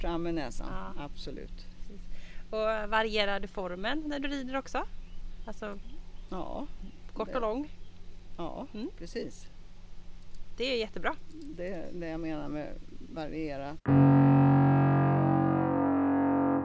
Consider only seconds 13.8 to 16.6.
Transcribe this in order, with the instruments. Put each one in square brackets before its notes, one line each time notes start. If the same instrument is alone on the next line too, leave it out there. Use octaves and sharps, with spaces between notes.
[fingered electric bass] F#1 C#3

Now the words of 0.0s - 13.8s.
Fram med näsan, Ja. absolut. Och varierar du formen när du rider också? Alltså Ja, kort Det- och lång. ja Mm. precis. Det är jättebra. Det är det jag menar med variera